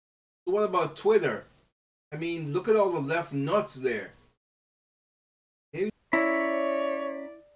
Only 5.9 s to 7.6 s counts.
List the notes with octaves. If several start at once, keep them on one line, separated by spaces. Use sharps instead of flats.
C#4 E4 C#5 D5 A#5 B5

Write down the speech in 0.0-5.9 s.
So what about Twitter? I mean, look at all the left nuts there. Maybe